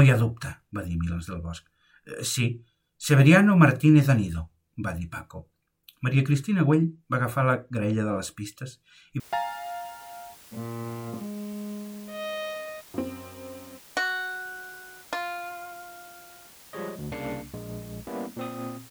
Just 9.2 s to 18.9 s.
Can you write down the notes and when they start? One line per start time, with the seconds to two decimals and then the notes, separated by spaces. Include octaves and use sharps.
9.33 F5 G#5 A#5 A6
10.53 A#2
11.16 G#3
12.11 D#5
12.94 F#2 C4
13.97 F#4
15.13 F4
16.73 F3 G3 G#3 C#5 D#5
16.98 D2
17.12 C2 C#3 A#3 D4 C7 C#7
17.54 A#1 G#3
18.07 G3 A#3 B3 C#4 E4
18.37 A#2 C4 D#6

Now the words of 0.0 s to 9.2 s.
hi ha dubte, va dir Milans del Bosc. Eh, sí, Severiano Martínez Anido, va dir Paco. Maria Cristina Güell va agafar la graella de les pistes i